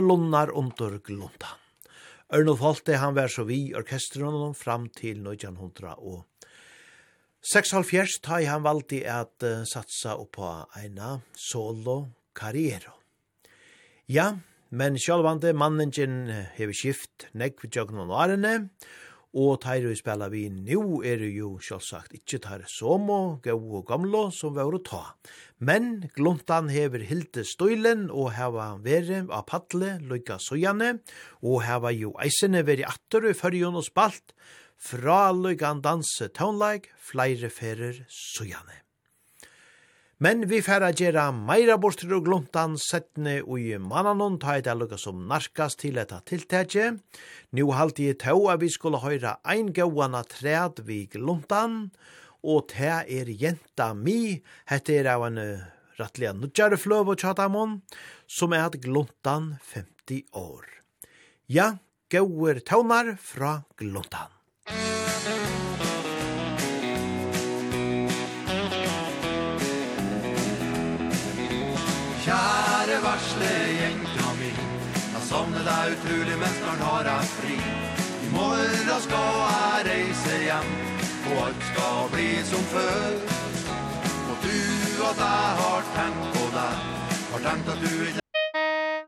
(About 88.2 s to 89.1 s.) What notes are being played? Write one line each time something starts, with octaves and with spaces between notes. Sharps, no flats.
D#5
D#4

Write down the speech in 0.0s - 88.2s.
lunnar under glundan. Arnulf Holte han var så vi orkestron fram til 1900 og 76 tar han valdi at satsa på eina solo karriero. Ja, Men sjálvande manningin hevur skift nekv jøgnum og arene, og teir vi spela vi nu er jo sjálvsagt ikkje teir somo gau og gamlo som væru å ta. Men gluntan hever hilde støylen og heva vere av paddle lukka søyane, og heva jo eisene veri atter i fyrjun og spalt, fra lykkan danse tånleik, flere ferer søyane. Men vi færa gjerra meira bortur og gluntan og ui mannanon ta eit alluga som narkas til etta tiltetje. Nu halti i tau at vi skulle høyra ein gauana træd vi gluntan, og ta er jenta mi, hette er av en rattlega nudjare fløv og tjatamon, som er at gluntan 50 år. Ja, gauer taunar fra gluntan. Musik beste jenta mi. Jeg savner deg utrolig mens når har jeg fri I morgen skal jeg reise hjem Og alt skal bli som før Og du at jeg har tenkt på deg Har tenkt at du ikke